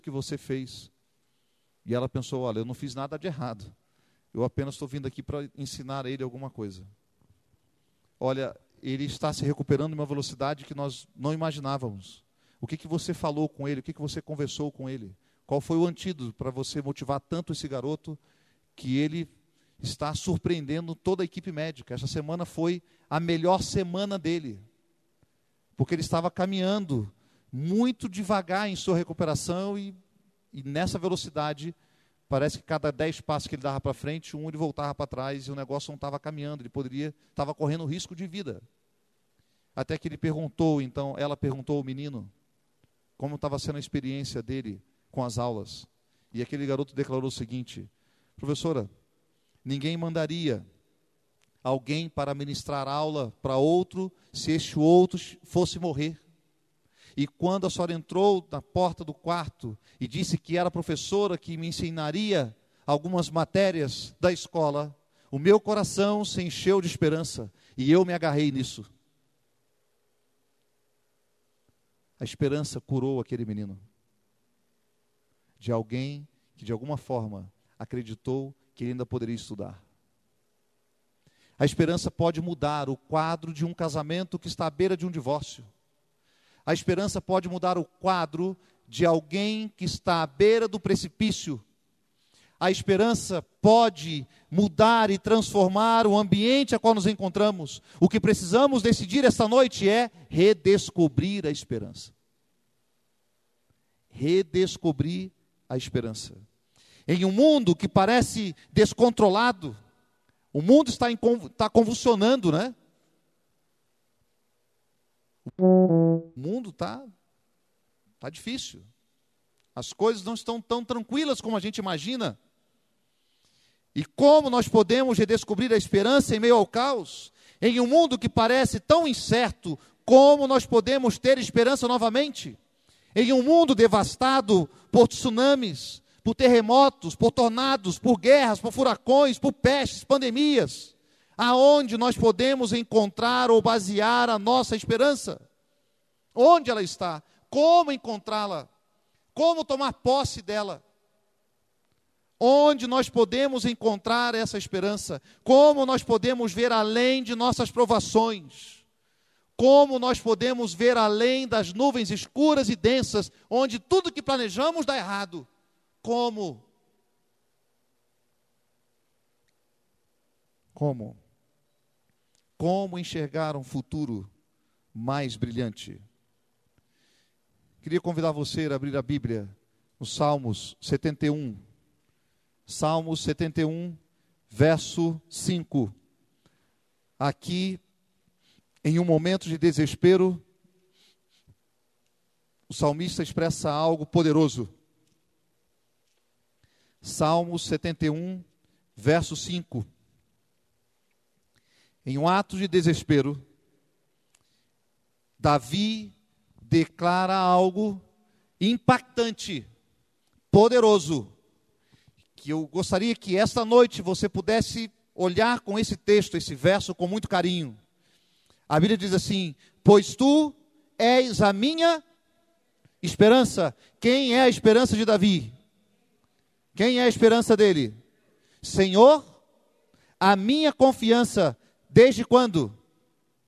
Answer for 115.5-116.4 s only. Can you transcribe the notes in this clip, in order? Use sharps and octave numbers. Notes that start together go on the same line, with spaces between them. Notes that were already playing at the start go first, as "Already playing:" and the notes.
F#3
E3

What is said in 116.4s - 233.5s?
mundo está tá difícil. As coisas não estão tão tranquilas como a gente imagina. E como nós podemos redescobrir a esperança em meio ao caos? Em um mundo que parece tão incerto, como nós podemos ter esperança novamente? Em um mundo devastado por tsunamis, por terremotos, por tornados, por guerras, por furacões, por pestes, pandemias. Aonde nós podemos encontrar ou basear a nossa esperança? Onde ela está? Como encontrá-la? Como tomar posse dela? Onde nós podemos encontrar essa esperança? Como nós podemos ver além de nossas provações? Como nós podemos ver além das nuvens escuras e densas, onde tudo que planejamos dá errado? Como? Como? Como enxergar um futuro mais brilhante? Queria convidar você a abrir a Bíblia no Salmos 71. Salmos 71, verso 5. Aqui, em um momento de desespero, o salmista expressa algo poderoso. Salmos 71, verso 5. Em um ato de desespero, Davi declara algo impactante, poderoso, que eu gostaria que esta noite você pudesse olhar com esse texto, esse verso, com muito carinho. A Bíblia diz assim: Pois tu és a minha esperança. Quem é a esperança de Davi? Quem é a esperança dele? Senhor, a minha confiança, desde quando?